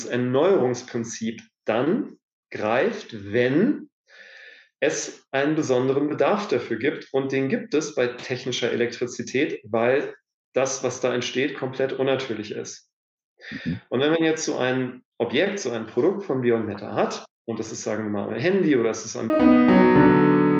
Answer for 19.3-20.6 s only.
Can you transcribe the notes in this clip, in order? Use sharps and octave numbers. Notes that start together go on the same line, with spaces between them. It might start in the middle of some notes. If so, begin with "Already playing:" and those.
Already playing: D#4
B3
F#3
D3